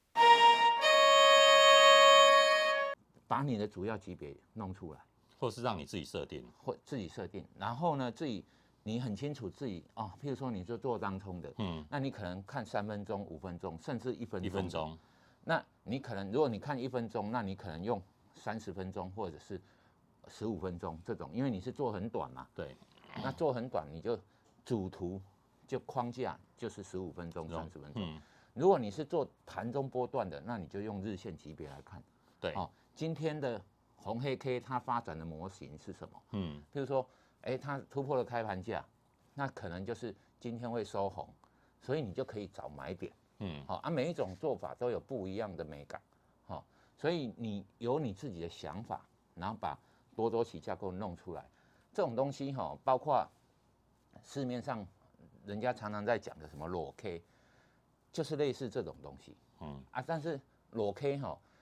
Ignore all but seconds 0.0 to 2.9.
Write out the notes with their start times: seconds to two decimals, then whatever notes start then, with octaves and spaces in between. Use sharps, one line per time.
0.18 A#4 A#5
0.82 C#5 D#5